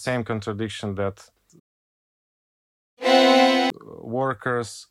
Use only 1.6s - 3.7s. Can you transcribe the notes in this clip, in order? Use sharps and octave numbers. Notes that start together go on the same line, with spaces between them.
B3 C4 F4 B4 E5 F#5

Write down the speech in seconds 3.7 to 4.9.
workers